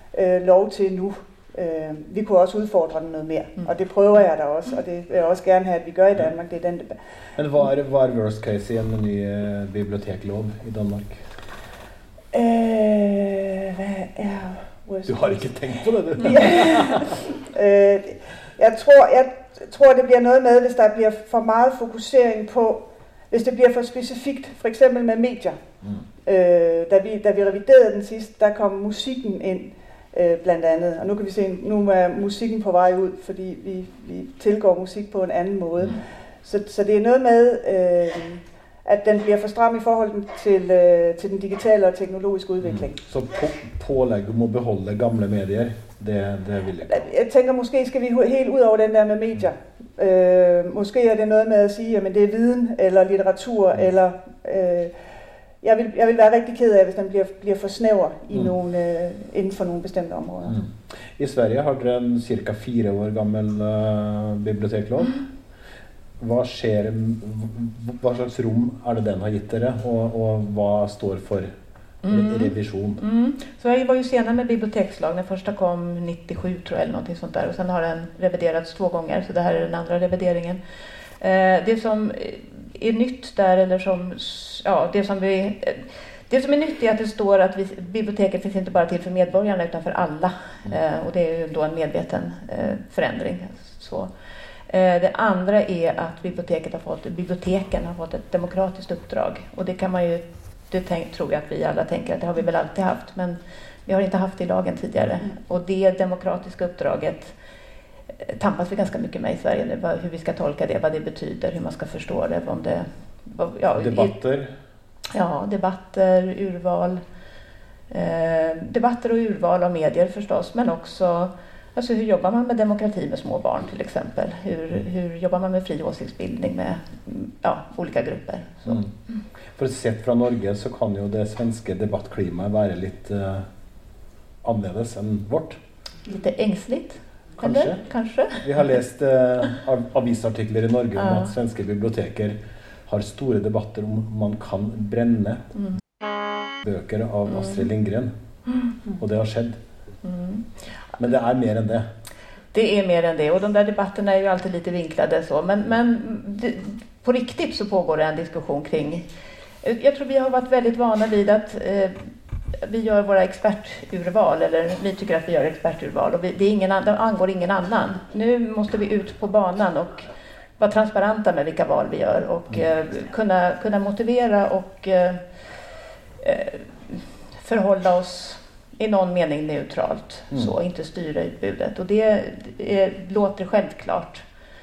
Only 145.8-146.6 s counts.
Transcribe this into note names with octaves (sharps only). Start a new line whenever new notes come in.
G#3 C#4